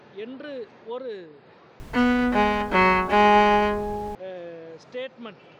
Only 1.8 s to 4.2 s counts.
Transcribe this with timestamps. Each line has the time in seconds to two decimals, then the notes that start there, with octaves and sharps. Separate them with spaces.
1.94 B3
2.33 G#3
2.72 F#3
3.10 G#3